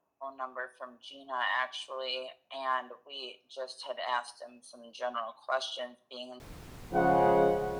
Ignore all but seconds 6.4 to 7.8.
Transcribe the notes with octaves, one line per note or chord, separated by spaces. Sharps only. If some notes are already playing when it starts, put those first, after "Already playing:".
C#3 F3 G#3 F#5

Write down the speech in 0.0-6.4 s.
phone number from Gina actually, and we just had asked him some general questions, being